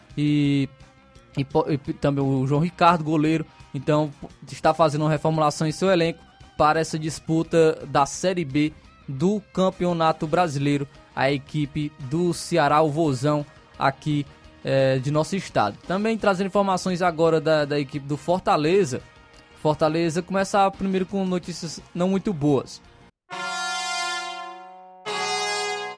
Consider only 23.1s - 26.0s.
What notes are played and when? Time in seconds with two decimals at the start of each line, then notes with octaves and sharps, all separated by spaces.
23.32 F#3 F4
25.06 B2 F#3 G#3 G#4